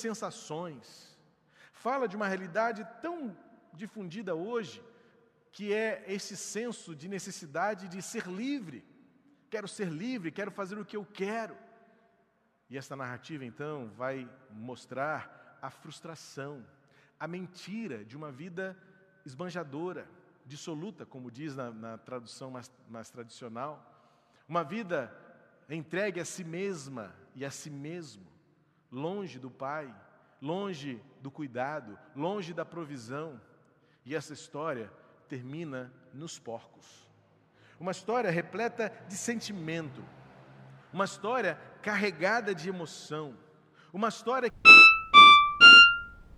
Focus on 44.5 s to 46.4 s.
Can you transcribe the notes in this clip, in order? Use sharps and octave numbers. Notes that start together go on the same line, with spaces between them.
E6
D6
F6